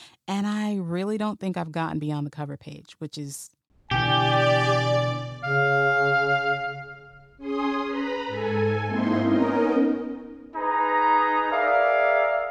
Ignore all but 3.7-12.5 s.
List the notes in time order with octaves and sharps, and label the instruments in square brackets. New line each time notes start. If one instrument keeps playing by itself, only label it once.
[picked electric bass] B2 D3 E3 [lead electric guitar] G4 [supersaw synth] D5 [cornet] G#5
[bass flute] C#3 [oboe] F5
[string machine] C#4 G#4 C6 D#6
B4 A#5 B5
G#2 A4 G#5
G#2 A#3 C4 D#4 E4 C6
B3 C#4 D#4 A#4 D#5
[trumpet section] D#4 G#4 B4 A#5
G#4 A#4 D5 E5 F5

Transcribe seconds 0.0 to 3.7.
And I really don't think I've gotten beyond the cover page, which is